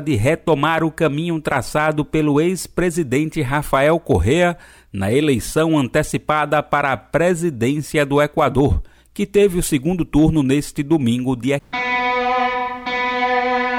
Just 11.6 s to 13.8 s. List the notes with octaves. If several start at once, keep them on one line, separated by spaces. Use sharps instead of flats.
B3
B3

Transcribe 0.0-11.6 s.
de retomar o caminho traçado pelo ex-presidente Rafael Correa na eleição antecipada para a presidência do Equador, que teve o segundo turno neste domingo, dia